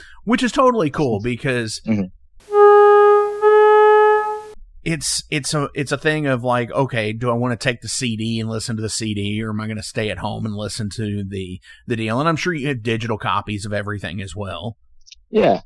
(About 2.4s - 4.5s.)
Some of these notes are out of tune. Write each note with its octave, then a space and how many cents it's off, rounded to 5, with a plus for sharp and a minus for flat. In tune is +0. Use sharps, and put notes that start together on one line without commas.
G#4 -10
G#4 +40